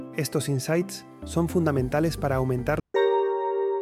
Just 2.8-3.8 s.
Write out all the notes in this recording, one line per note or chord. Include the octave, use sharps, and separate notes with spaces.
G4 A#4 C#5 A#5